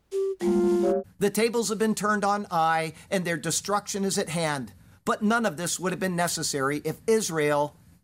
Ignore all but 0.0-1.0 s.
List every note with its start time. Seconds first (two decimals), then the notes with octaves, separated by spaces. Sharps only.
0.13 G4
0.41 G3 G#3 A#3 F4
0.82 G4 C#5 F5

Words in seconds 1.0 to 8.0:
The tables have been turned on Ai, and their destruction is at hand. But none of this would have been necessary if Israel